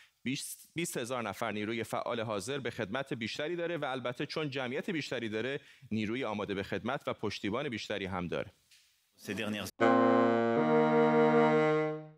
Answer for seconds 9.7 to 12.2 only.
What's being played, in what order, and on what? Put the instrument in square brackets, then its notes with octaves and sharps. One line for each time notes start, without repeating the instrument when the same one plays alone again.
[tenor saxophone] A#2 [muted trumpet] C4
[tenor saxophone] D#3 [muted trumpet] A#3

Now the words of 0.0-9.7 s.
20 هزار نفر نیروی فعال حاضر به خدمت بیشتری داره و البته چون جمعیت بیشتری داره نیروی آماده به خدمت و پشتیبان بیشتری هم داره.